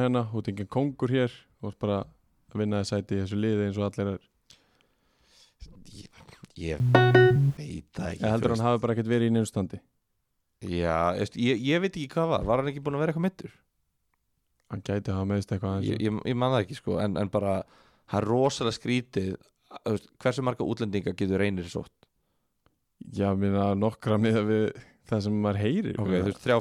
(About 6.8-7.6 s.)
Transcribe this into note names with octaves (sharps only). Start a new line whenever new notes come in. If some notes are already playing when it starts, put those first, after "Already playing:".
Already playing: B2
F#4
F#4
B2
C#3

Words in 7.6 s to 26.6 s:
veit það ekki eða heldur hann hafi bara ekkert verið í nefnstandi. Já, veist, ég, ég veit ekki hvað var Var hann ekki búin að vera eitthvað mittur? hann gæti að hafa meðist eitthvað Ég, ég, ég man það ekki sko En, en bara, það er rosalega skrítið Hversu marga útlendinga getur reynir sótt? já, minna nokkra með það sem maður heyrir Ok, þú veist, þrjá,